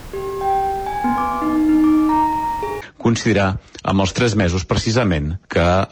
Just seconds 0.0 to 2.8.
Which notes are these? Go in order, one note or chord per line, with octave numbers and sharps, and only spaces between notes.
G4
G5
G#5
B3
D6
D#4
D#4
D6
A#5
A#5
G#4